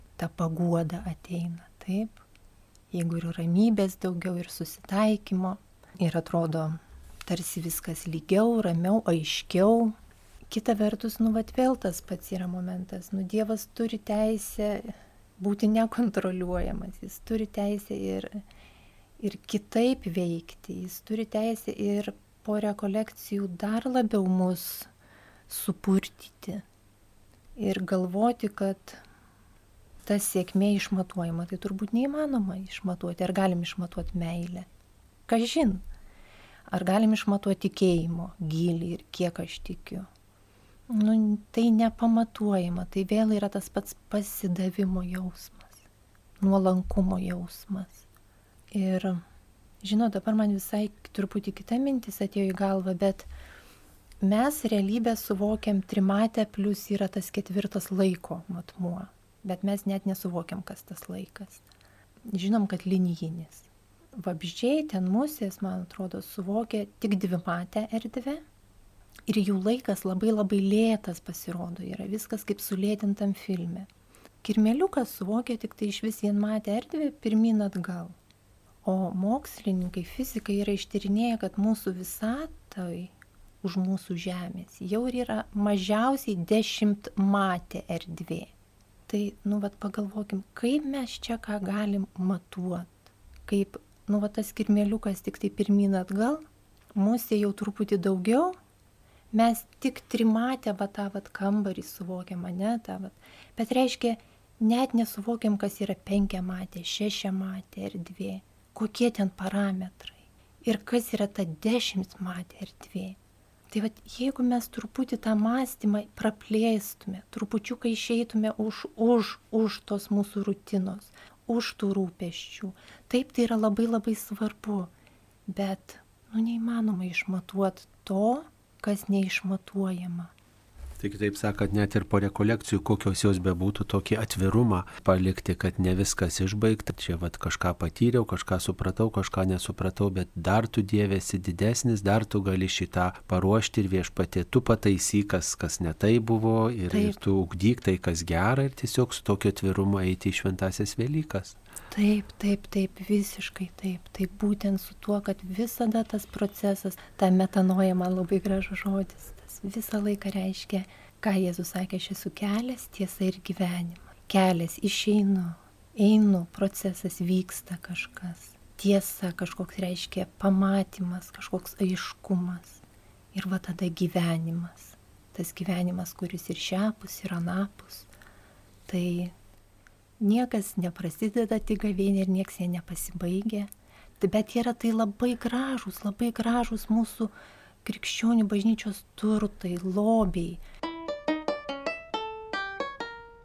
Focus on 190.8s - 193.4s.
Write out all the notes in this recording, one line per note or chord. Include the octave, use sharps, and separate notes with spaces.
E4
D5
D#4
D5
C#4
E5
A4
G4
C#5
A#4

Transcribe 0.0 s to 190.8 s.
ta paguoda ateina. Taip, jeigu ir ramybės daugiau, ir susitaikymo, ir atrodo tarsi viskas lygiau, ramiau, aiškiau. Kita vertus, nu, vat vėl tas pats yra momentas. Nu, Dievas turi teisę būti nekontroliuojamas, jis turi teisę ir ir kitaip veikti. Jis turi teisę ir po rekolekcijų dar labiau mus supurtyti ir galvoti, kad ta sėkmė išmatuojama. Tai turbūt neįmanoma išmatuoti. Ar galim išmatuoti meilę? Kažin. Ar galim išmatuoti tikėjimo gilį ir kiek aš tikiu? Nu, tai nepamatuojama, tai vėl yra tas pats pasidavimo jausmas, nuolankumo jausmas. Ir žinot, dabar man visai truputį kita mintis atėjo į galvą, bet mes realybę suvokiam trimatę, plus yra tas ketvirtas laiko matmuo, bet mes net nesuvokiam, kas tas laikas. Žinom, kad linijinis. Vabždžiai ten musės, man atrodo, suvokia tik dvimatę erdvę ir jų laikas labai labai lėtas pasirodo, yra viskas kaip sulėtintam filme. Kirmeliukas suvokia tik tai iš vis vienmatę erdvę pirmin atgal. O mokslininkai, fizikai yra ištyrinėję, kad mūsų visatoj už mūsų žemės jau yra mažiausiai dešimt matė erdvė. Tai, nu, vad pagalvokim, kaip mes čia ką galim matuoti. Kaip, nu, vad tas kirmėliukas tik tai pirmin atgal, mūsų jau truputį daugiau, mes tik trimatę va tą va kambarį suvokiam, ne, tą va. Bet reiškia, net nesuvokiam, kas yra penkiamatė, šešiamatė erdvė kokie ten parametrai ir kas yra ta dešimt matė erdvė, Tai vad, jeigu mes truputį tą mąstymą praplėstume, trupučiuką išeitume už, už, už tos mūsų rutinos, už tų rūpeščių, taip tai yra labai labai svarbu, bet, nu, neįmanoma išmatuoti to, kas neišmatuojama. Tai kitaip sakant, net ir po rekolekcijų, kokios jos bebūtų, tokį atvirumą palikti, kad ne viskas išbaigta. Čia vad kažką patyriau, kažką supratau, kažką nesupratau, bet dar tu dievėsi didesnis, dar tu gali šitą paruošti ir viešpatė, tu pataisyk, kas, kas ne tai buvo ir, Taip. ir tu ugdyk tai, kas gera ir tiesiog su tokiu atvirumu eiti į šventasias Velykas. Taip, taip, taip, visiškai taip. Taip būtent su tuo, kad visada tas procesas, ta metanoja man labai gražus žodis, visą laiką reiškia, ką Jėzus sakė, aš esu kelias, tiesa ir gyvenimas. Kelias išeinu, einu, procesas vyksta kažkas. Tiesa kažkoks reiškia pamatymas, kažkoks aiškumas. Ir va tada gyvenimas. Tas gyvenimas, kuris ir šiapus, ir anapus. Tai niekas neprasideda tik gavėnė ir nieks jie nepasibaigia. Bet yra tai labai gražus, labai gražus mūsų krikščionių bažnyčios turtai, lobiai.